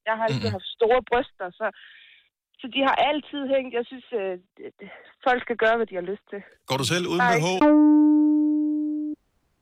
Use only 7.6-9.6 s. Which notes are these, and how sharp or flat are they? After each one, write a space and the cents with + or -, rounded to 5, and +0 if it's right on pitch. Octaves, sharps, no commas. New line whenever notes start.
D4 +45